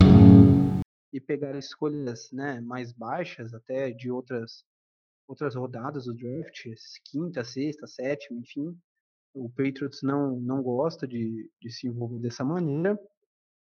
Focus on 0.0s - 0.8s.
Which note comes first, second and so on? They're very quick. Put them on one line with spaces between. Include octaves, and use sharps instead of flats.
F#2 C#3 A2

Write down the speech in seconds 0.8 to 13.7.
e pegar escolhas né, mais baixas, até de outras, outras rodadas do draft, quinta, sexta, sétima, enfim. O Patriots não, não gosta de, de se envolver dessa maneira.